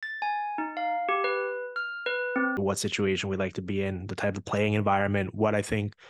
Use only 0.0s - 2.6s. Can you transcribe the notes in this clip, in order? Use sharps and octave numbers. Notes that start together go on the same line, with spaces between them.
A6
G#5
D#4
F5
G4
B4
F6
B4
C4